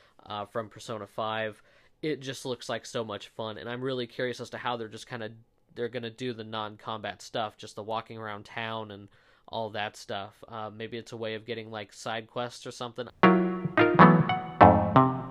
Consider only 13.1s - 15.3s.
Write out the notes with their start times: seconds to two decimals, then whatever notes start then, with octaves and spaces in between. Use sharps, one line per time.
13.23 F#3 E4 F4 A#4
13.77 D#4 F4 A#4
13.99 E3 F#3 A3 B3
14.29 F#5
14.61 F2 G#2 A3
14.96 C3